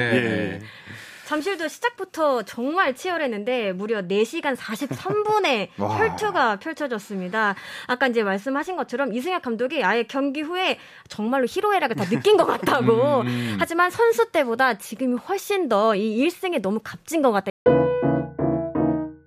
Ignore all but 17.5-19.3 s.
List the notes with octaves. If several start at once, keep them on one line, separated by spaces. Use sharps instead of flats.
D#2 C#3 E3 B4
D#2 C#3 E3
D#2 C#3 E3 E4
D#2 C#3 E3 D#4